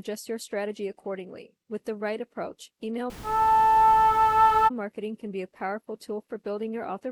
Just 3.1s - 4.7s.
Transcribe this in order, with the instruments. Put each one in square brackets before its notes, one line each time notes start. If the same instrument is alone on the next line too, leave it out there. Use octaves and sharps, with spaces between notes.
[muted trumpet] A4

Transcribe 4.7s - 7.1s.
marketing can be a powerful tool for building your author